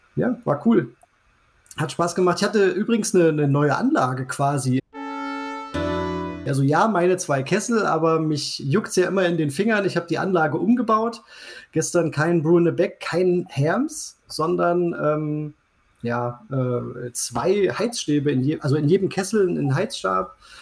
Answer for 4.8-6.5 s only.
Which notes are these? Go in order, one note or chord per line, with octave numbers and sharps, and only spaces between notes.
C#4 A4
F2 D4 E4 F#4 B4